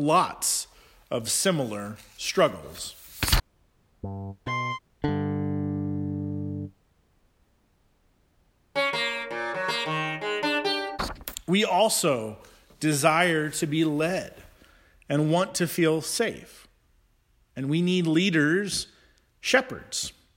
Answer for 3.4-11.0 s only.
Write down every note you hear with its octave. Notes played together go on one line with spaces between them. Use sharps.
G2
B2 C6
G2 D3
C#4
A#3
A#2
F#3
A#3
D#3
G#3
D4
G4